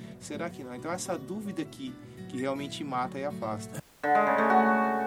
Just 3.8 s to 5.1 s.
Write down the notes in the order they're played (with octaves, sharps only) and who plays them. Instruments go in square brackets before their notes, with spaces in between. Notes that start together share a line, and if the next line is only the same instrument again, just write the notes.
[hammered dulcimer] D3
G#3
C#3
A3
F#4